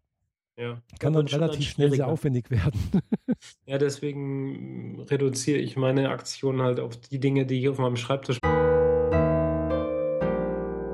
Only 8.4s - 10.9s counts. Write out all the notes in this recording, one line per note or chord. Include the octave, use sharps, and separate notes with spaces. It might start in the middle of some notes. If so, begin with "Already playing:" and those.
D#2 B4 G#5 D#6 B6
D#2 E5
C5 D5
A#1 G3 G4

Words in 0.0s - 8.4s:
ja. Kann dann relativ schnell sehr aufwendig werden. ja, deswegen reduziere ich meine Aktion halt auf die Dinge, die ich auf meinem Schreibtisch